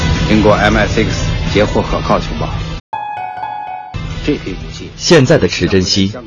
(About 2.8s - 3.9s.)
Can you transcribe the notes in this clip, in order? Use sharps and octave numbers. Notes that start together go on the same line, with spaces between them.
G#5
F#5
F#5
G#5
F#5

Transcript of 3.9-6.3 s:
这批武器现在的池珍熙